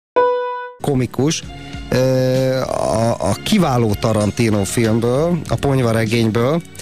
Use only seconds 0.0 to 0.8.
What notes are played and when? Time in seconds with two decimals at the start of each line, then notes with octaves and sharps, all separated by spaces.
0.16 B4